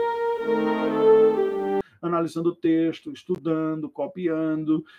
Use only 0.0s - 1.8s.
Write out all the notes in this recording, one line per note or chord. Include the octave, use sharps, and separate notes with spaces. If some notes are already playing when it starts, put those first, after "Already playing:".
Already playing: A#4
D#3 A3 C4 A#4
A4
G3 D4 G4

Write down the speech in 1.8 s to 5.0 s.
analisando o texto, estudando, copiando,